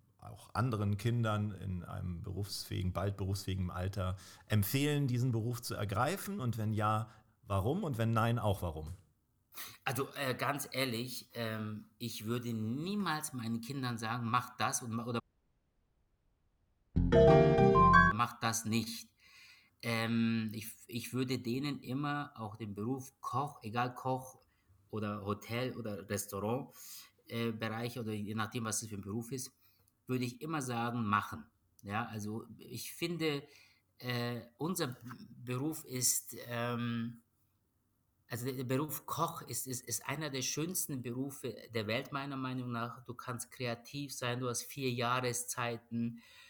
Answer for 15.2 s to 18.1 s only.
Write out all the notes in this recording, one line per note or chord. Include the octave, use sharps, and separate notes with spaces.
F1 F2
C#2 F3 A#4 E5
D3 E3 A#3 G4
C3 F#3 G3 G4
F#1 F3 C6
C#6 G6 G#6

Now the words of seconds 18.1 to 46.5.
mach das nicht. Ähm, ich, ich würde denen immer auch den Beruf Koch, egal Koch oder Hotel oder Restaurant, äh, oder je nachdem, was es für ein Beruf ist, würde ich immer sagen, machen. Ja, also ich finde, äh, unser Beruf ist, ähm, also der Beruf Koch ist, ist, ist einer der schönsten Berufe der Welt, meiner Meinung nach. Du kannst kreativ sein, du hast vier Jahreszeiten.